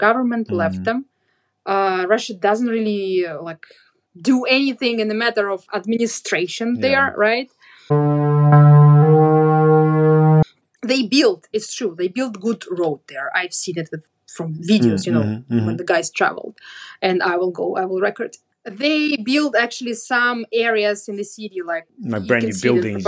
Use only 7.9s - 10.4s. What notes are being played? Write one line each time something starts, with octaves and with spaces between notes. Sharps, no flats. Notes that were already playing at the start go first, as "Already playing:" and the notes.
Already playing: D3
D3
D#3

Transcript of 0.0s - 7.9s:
Government left them. Uh, Russia doesn't really uh, like do anything in the matter of administration there, right?